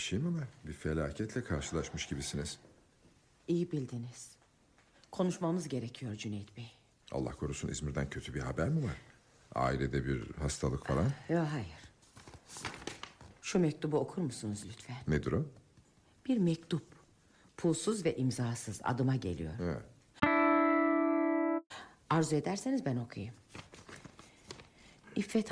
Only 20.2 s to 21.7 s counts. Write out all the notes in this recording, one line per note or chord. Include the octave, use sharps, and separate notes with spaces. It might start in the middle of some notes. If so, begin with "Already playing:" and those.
D4 E4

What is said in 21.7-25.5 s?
Arzu ederseniz ben okuyayım. İffet